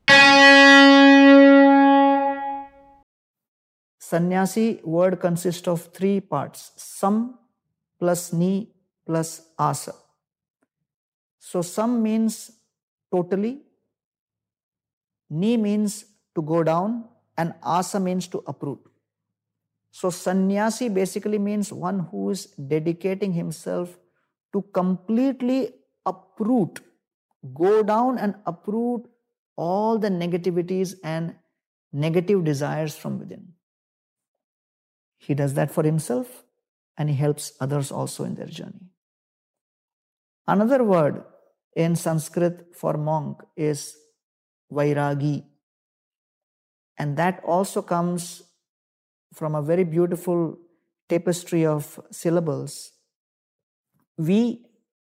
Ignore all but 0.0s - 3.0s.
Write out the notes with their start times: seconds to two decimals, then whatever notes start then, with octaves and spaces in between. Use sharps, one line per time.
0.09 C#4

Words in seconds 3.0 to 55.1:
Sannyasi word consists of three parts sam plus ni plus asa. So, sam means totally, ni means to go down, and asa means to uproot. So, sannyasi basically means one who is dedicating himself to completely uproot, go down and uproot all the negativities and negative desires from within. He does that for himself and he helps others also in their journey. Another word in Sanskrit for monk is vairagi. And that also comes from a very beautiful tapestry of syllables. Vi